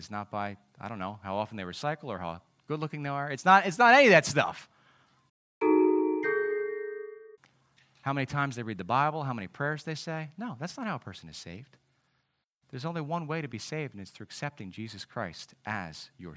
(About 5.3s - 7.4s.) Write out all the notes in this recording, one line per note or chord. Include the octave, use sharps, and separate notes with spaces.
D#4 F#4 G#4 A4 A#5 D7
G#4 A4 G6 A#6 C7